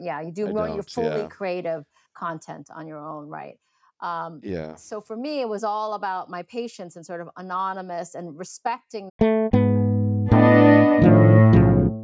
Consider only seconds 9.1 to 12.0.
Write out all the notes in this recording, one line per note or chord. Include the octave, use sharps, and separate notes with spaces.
A3
G#2 B3
A2 B3 D4 D#5
A2 D#3 F3 D4
B1 C#3 F3